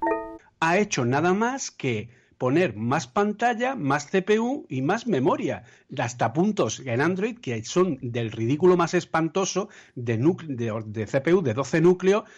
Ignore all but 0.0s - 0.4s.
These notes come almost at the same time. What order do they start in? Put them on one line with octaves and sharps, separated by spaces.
E4 E5 A4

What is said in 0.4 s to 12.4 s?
ha hecho nada más que poner más pantalla, más CPU y más memoria, hasta puntos en Android que son del ridículo más espantoso de, de, de CPU de 12 núcleos